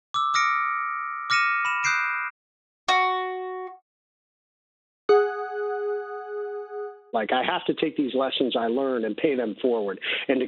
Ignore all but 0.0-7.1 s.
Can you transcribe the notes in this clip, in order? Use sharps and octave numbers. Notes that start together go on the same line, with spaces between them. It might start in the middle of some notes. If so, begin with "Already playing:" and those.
D6 E6
D6 D#6 F6 A#6 C#7 D7
D6 F6 A#6 C#7 D#7 E7
B5 E7
D#6 F#6 G6 C7 D7 E7
F#4
G#4 F#5 D#6 F#6